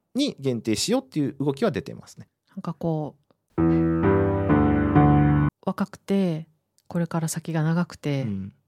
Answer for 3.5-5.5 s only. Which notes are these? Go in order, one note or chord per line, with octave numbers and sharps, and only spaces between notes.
E2 E3
G2 G3
D2 D3
D2 D3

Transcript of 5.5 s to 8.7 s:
若くてこれから先が長くて、うん。